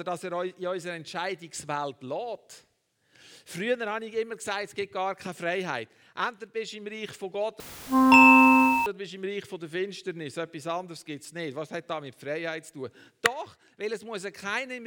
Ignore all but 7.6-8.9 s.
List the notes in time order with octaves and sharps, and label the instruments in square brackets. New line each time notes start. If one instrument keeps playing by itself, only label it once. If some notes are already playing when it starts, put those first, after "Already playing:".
[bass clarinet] C4
[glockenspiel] A#5 E7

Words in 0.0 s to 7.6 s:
dass er uns in unserer Entscheidungswelt lädt. Früher habe ich immer gesagt, es gibt gar keine Freiheit. Entweder bist du im Reich von Gott